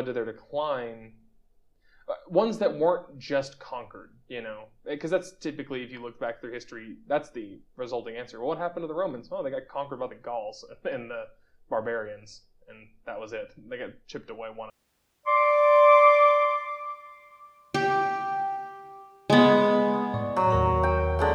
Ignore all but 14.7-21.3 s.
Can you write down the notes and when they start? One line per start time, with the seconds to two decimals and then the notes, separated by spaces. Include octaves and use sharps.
15.27 D5 C6 D6
17.74 G4
19.30 G#3 B3
20.14 A2 D5 C#6
20.36 F#3
20.50 D#2 A#4 A#5
20.83 G5
21.19 D3 G#3 G5